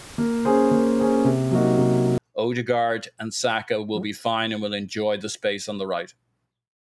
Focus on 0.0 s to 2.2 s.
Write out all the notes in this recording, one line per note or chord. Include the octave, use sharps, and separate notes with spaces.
A#3
C#4 G#4 C5
A#3
C#4 G#4 C5
C3
F#3 A#3 D#4 F#4
C3